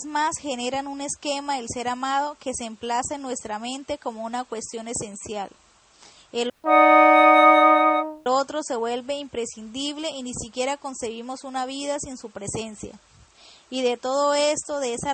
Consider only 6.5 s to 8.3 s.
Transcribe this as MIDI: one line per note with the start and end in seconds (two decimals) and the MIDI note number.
6.66 8.22 63
6.66 7.98 74
6.66 7.98 78
6.66 7.98 87